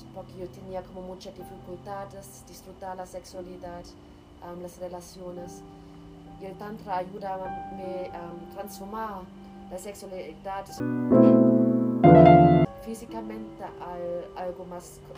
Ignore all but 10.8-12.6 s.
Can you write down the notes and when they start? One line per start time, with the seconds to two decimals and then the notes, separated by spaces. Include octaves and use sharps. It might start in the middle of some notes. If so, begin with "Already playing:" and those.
Already playing: B2 B3 D4
11.10 B2 A3 C4 E4
12.04 E2 D3 F3 B3 D4 F5
12.15 E5
12.26 F5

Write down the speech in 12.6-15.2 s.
físicamente a algo más